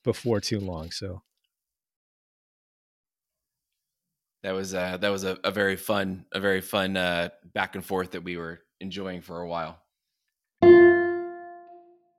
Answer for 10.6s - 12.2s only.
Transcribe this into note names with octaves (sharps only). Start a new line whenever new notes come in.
F4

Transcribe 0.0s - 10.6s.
before too long. So That was uh that was a, a very fun a very fun uh back and forth that we were enjoying for a while.